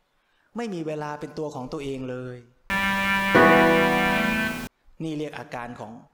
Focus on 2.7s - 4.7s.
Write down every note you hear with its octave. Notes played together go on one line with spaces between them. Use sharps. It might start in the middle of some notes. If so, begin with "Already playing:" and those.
Already playing: G3
E3 B3 F#4 B4
A3